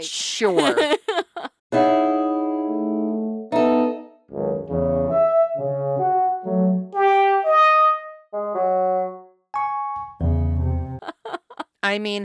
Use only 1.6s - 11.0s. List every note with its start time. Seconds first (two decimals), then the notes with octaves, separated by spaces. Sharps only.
1.72 D#4 E4 G#4 C#5 D#5 F#5
2.69 A3
3.52 B3 D#4 A4 E5
4.32 G#1 C#2 F#2
4.69 E2 C#3
5.11 E5
5.57 C#3
5.99 F#4 F#5
6.45 F#3 A3
6.94 G4
7.44 D#5
8.33 G#3
8.54 F#3
9.54 G#5 C#6
10.21 E2 C#3
10.61 C3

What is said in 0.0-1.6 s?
sure.